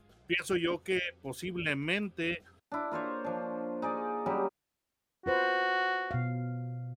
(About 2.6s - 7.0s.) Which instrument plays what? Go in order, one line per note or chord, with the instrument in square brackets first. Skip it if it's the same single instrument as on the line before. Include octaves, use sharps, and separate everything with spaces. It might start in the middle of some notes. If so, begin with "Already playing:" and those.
[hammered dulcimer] D4 E4
A#3 F4 C5 C#5
F3 D4
D#4 G#4 D5
F#3 G3 C#4 D#4
[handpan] F4 B4 C5 [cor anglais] F#4
[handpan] B2 F5